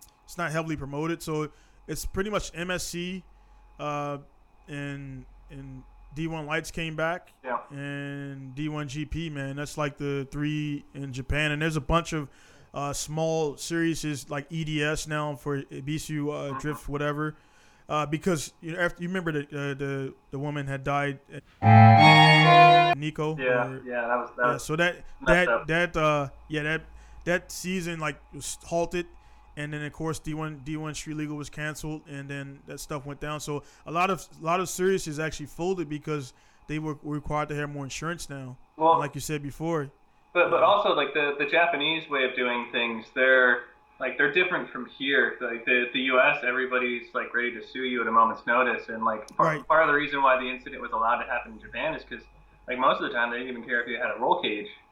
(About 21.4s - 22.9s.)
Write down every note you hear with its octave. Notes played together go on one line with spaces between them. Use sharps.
A2 F5 G5 G#5
D#3 A#5 C#6
F4 B4 F5